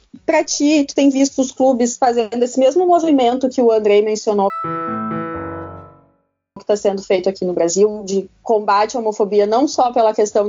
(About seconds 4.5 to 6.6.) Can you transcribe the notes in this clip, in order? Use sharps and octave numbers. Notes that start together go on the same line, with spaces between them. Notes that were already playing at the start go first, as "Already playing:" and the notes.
Already playing: E5
E3
A2
E3
F#1